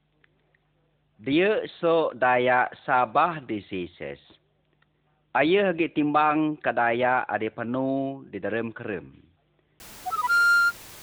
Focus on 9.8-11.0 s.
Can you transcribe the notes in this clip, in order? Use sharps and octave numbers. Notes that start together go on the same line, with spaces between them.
F#5
E6
D#6
B5
F6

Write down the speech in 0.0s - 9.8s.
Dia sok daya sabah di Jesus. Ayah lagi timbang kadaya ada penuh di dalam kerem.